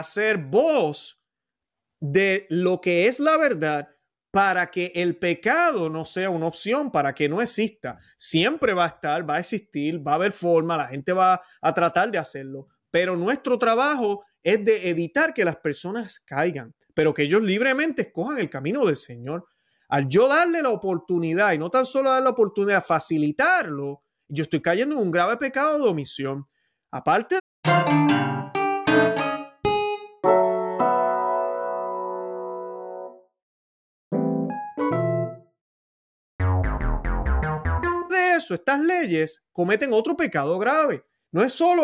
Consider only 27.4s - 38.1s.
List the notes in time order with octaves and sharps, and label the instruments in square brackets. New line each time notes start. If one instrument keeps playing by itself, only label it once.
[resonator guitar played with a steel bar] D#3 E3 F#3 F4 C5 F5
D#3 D4
A#2 C#3 G3
G4
F2 B2 A3 C#4 D#4
C#4 D4 D#5
[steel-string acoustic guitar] G#4
[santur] F#3 A4 E5
B3 E5
[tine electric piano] E3 G3 A3 B3 C4
G#5
D4 A4 B4 B5 C#6
B2 E3 F4 A4 E5
[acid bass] F#2
G#1
D#1
F1
C2
D#3
E2
F4